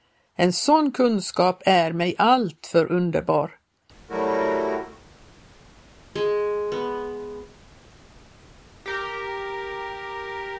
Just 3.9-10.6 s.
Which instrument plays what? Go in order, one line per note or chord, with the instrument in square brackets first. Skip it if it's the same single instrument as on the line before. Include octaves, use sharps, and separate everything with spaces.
[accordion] F#3 G3 A3 E4 F#4 A#4
[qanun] G#3
B3
[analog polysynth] G4 A#4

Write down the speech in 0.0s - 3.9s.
En sån kunskap är mig allt för underbar.